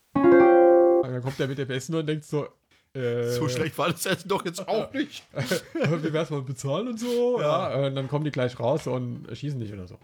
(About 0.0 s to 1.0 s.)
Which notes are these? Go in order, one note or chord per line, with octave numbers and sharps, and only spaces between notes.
C#4
F4
C5
G4